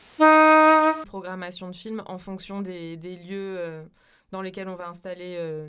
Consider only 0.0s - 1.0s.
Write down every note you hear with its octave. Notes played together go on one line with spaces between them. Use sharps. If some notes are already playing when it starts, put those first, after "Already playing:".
D#4